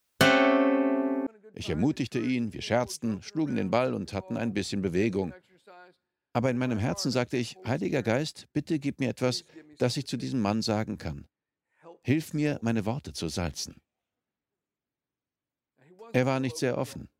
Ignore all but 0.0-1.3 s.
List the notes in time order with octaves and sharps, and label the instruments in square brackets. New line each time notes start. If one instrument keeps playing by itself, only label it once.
[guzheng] A3 C4 C#4 G4 E5 F#5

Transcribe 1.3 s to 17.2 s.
Ich ermutigte ihn, wir scherzten, schlugen den Ball und hatten ein bisschen Bewegung. Aber in meinem Herzen sagte ich, Heiliger Geist, bitte gib mir etwas, das ich zu diesem Mann sagen kann. Hilf mir, meine Worte zu salzen. Er war nicht sehr offen.